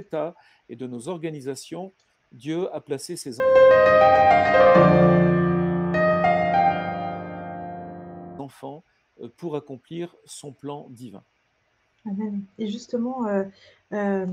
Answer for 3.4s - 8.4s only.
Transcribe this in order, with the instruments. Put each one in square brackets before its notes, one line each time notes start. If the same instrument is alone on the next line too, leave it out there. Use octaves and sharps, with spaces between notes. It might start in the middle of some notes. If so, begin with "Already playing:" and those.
Already playing: [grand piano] C5
C5
D#5
D#5
G5
G5
F5
D#5
C5
D5
F2 D3 F3 D5
D#5
F5
G5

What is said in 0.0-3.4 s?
État et de nos organisations, Dieu a placé ses